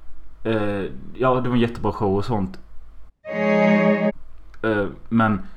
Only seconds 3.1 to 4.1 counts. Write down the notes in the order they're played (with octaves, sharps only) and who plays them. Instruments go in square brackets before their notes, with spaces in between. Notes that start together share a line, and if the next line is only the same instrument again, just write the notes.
[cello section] F3 G#3 D#4 G#4 C#5 D#5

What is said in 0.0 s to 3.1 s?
eh, Ja det var en jättebra show och sånt.